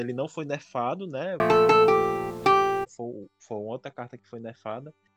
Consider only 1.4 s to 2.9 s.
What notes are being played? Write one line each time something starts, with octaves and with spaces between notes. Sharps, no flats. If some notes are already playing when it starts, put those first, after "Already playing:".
Already playing: A#2 F3 A3
A4
A4
G4
G4